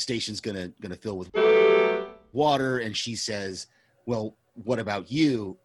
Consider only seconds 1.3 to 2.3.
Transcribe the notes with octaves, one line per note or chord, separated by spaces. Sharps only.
F#3 G3 A3 B3 G4 A4